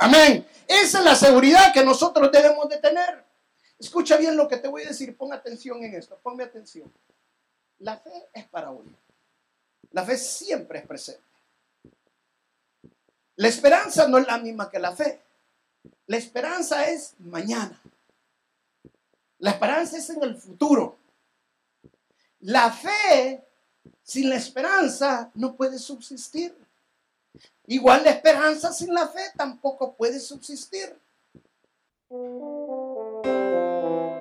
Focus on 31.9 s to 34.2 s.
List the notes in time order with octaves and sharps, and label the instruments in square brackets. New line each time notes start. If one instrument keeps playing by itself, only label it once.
[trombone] B3
D4
C4
A3
[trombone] G3 [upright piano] C4
[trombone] F3
E3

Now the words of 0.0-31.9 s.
Amén. Esa es la seguridad que nosotros debemos de tener. Escucha bien lo que te voy a decir, pon atención en esto, ponme atención. La fe es para hoy. La fe siempre es presente. La esperanza no es la misma que la fe. La esperanza es mañana. La esperanza es en el futuro. La fe sin la esperanza no puede subsistir. Igual la esperanza sin la fe tampoco puede subsistir.